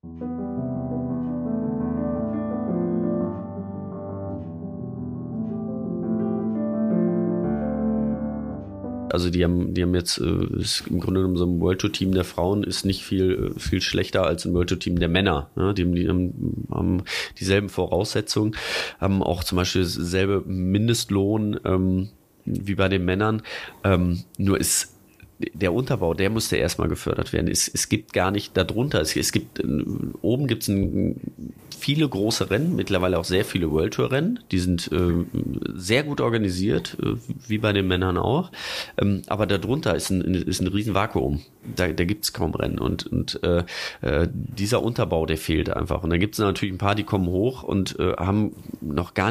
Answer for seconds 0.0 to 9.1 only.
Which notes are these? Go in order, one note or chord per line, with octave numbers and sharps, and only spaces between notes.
E2
B3
G3
C3
E2
B3
E2
D4
A3
D3
E2
D4
A2
D4
B3
F3
A2
D4
G2
G2
G3
D3
G2
G2
E2
E2
G3
B2
E2
E2
A2
G4
C4
F3
A2
G4
A2
D4
A3
F3
A2
D4
D2
C4
A3
D3
D2
C4
G2
D4
B3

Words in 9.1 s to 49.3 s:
Also die haben, die haben jetzt äh, im Grunde genommen so ein World Tour Team der Frauen ist nicht viel, äh, viel schlechter als ein World Tour Team der Männer. Ne? Die, die haben, haben dieselben Voraussetzungen, haben auch zum Beispiel dasselbe Mindestlohn. Ähm, wie bei den Männern. Ähm, nur ist der Unterbau, der musste erstmal gefördert werden. Es, es gibt gar nicht darunter. Es, es gibt oben gibt es ein viele große Rennen, mittlerweile auch sehr viele World Tour Rennen. Die sind äh, sehr gut organisiert, äh, wie bei den Männern auch. Ähm, aber darunter ist ein, ist ein riesen Vakuum. Da, da gibt es kaum Rennen. Und, und äh, äh, dieser Unterbau, der fehlt einfach. Und dann gibt es natürlich ein paar, die kommen hoch und äh, haben noch gar